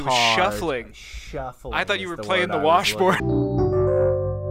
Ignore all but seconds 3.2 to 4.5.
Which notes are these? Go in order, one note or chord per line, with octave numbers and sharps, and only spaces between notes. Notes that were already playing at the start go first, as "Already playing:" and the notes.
Already playing: C2 B2 F#3 E4 G4
D4
D4
A1 G2 D3 F#4
D5
C5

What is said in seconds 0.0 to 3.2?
was shuffling. shuffling. I thought you were the playing the I washboard.